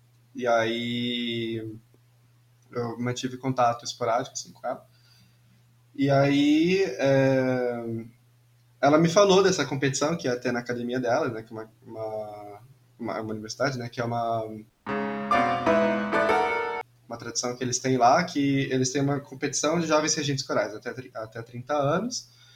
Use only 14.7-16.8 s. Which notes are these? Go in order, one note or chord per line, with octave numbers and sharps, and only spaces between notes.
G#2 C#3
B2 C4 D5 F5 D6
G#2 D#4 E4 B4 E5
A1 E4 A4 D5 F#6
A4 A#4 F#5 F6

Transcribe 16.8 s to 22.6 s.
uma tradição que eles têm lá, que eles têm uma competição de jovens regentes corais até, até 30 anos,